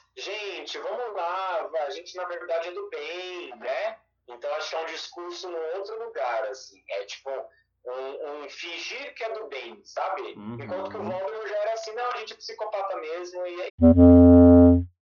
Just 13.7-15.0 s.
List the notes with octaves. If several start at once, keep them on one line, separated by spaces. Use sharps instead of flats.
E2
F2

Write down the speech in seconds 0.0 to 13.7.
gente, vamos lá, a gente na verdade é do bem, né? Então acho que é um discurso no outro lugar, assim, é tipo um, um fingir que é do bem, sabe? Uhum. Enquanto que o Voldemort já era assim, não, a gente é psicopata mesmo e é